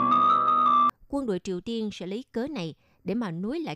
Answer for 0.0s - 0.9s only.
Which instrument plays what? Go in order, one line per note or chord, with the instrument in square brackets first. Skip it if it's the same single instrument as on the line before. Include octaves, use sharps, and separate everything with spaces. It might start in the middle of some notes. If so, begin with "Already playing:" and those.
Already playing: [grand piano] B2 G3 C4 E4 [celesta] C#6 D6
[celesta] D#6
E6
D#6
D6